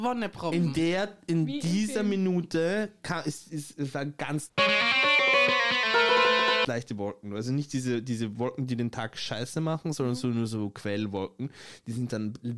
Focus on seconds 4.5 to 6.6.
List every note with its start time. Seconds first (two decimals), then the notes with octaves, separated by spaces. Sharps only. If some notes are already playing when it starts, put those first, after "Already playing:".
4.58 G#3 C#5
4.69 G#3
4.80 A#3
4.91 C4
5.03 D4 C#5
5.19 C4 C#5
5.27 C5
5.33 B3 C#5
5.48 B3 C5
5.60 A#3
5.71 B3
5.83 A3
5.94 A#4
6.09 B4
6.17 C5
6.25 B4
6.39 C5
6.48 B4